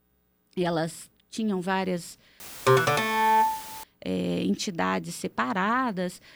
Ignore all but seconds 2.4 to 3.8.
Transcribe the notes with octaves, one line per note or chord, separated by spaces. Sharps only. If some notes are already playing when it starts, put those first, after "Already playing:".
C3
E3
D3
A3